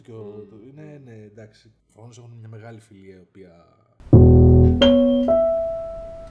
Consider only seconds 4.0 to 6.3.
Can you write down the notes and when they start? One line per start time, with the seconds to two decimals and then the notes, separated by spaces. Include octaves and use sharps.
4.13 E1
4.81 B3 C#5 G7
5.28 E5